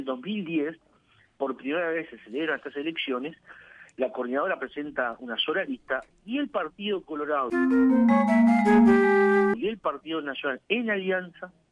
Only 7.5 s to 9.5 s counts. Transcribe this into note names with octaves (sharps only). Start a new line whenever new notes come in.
C4 F4
C4 A#4
A#3 C5
G#3 C#5
A#3 E5
G#3 F5
G#3
A#3 G#4
G4
G#3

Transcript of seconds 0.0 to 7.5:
2010, por primera vez se celebran estas elecciones, la coordinadora presenta una sola lista y el Partido Colorado